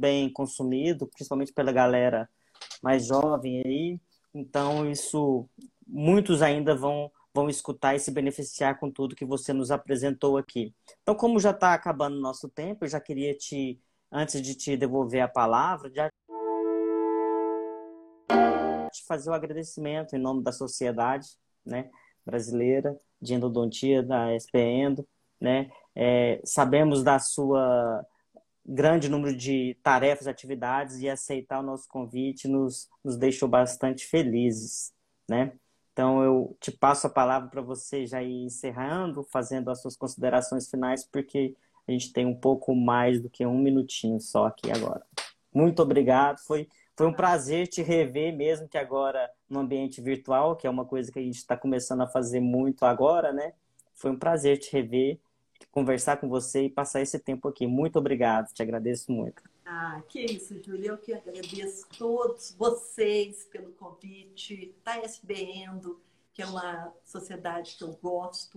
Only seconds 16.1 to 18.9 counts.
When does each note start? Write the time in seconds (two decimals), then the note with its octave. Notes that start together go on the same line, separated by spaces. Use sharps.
16.31 E4 A4
18.30 D#2 A#3 E4 G4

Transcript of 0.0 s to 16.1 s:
bem consumido, principalmente pela galera mais jovem aí. Então, isso, muitos ainda vão, vão escutar e se beneficiar com tudo que você nos apresentou aqui. Então, como já está acabando o nosso tempo, eu já queria te, antes de te devolver a palavra, já